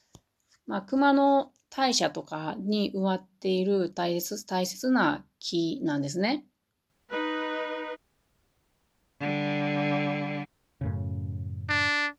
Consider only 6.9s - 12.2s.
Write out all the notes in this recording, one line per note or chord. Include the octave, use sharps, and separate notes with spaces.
D#4 B4
D3 G3
F#2 A2 C#3
D4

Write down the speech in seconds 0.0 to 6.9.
まあ、熊野大社とかに植わっている大切大切な木なんですね。